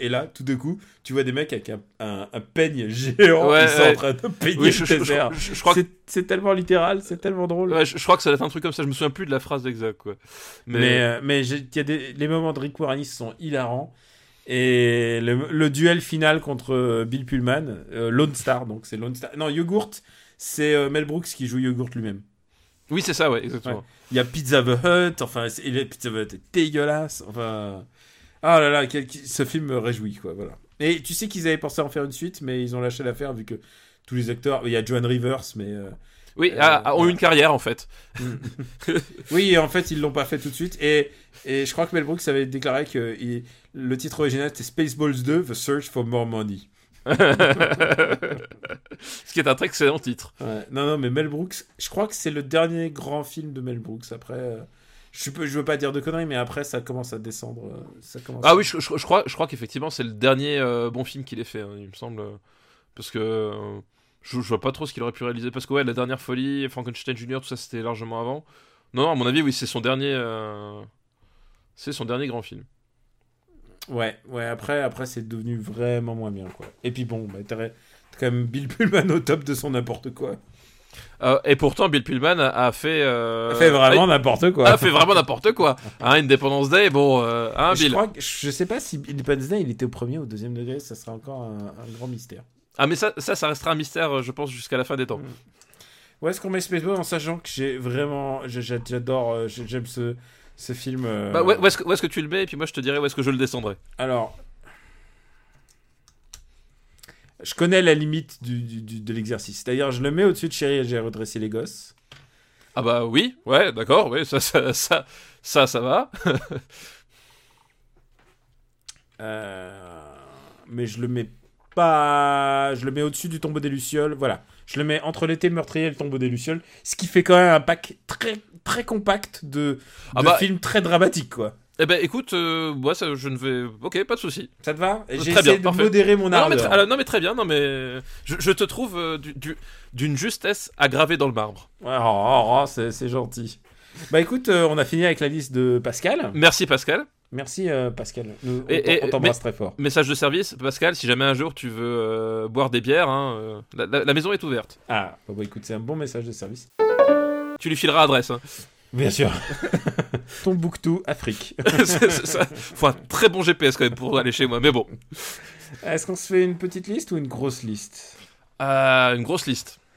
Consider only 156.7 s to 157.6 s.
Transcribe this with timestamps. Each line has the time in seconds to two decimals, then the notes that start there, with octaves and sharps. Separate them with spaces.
156.79 A4
156.89 B4
156.99 C#5
157.08 D4 D5